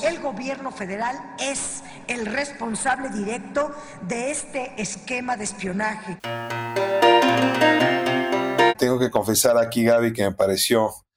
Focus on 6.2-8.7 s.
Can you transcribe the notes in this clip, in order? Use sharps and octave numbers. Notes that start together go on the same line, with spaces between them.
A#2
A#2
G3
G3 F4 A#4
C4 F4
A#2
A#3
C4
A#2
A#3 D#4
C3 C4 F4
C3
G3
G3 F4 A#4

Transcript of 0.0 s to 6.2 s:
El gobierno federal es el responsable directo de este esquema de espionaje.